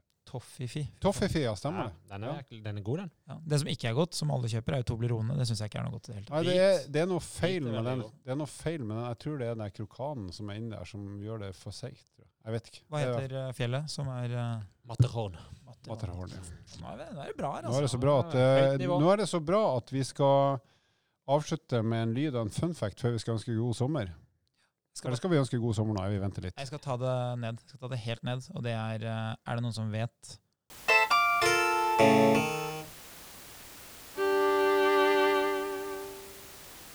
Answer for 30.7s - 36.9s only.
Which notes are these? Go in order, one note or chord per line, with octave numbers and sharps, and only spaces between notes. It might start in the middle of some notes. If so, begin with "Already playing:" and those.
A4 C5 E5
F5 D6
F4 A4 A#4
A2 C#3
D#3
D4 G4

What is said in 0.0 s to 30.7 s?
Toffifee. Toffifi, ja, stemmer det. Ja, den, er, den er god, den. Ja. Det som ikke er godt, som alle kjøper, er jo Toblerone. Det syns jeg ikke er noe godt i det hele Nei, tatt. det er, det er noe feil med den. Det er noe feil med den. Jeg tror det er den krokanen som er inni der, som gjør det for seigt. jeg. Jeg vet ikke. Hva heter eh, fjellet som er uh, Matterhorn. Matterhorn, ja. Nå er det, nå er det bra her, Nå er det altså. så bra at, Ja, høyt eh, nå er det så bra at vi skal avslutte med en lyd og en fun fact før vi skal ønske god sommer. Skal Eller skal vi ønske god sommer nå? Vi venter litt. Jeg skal ta det ned. Jeg skal ta det helt ned. Og det er eh, Er det noen som vet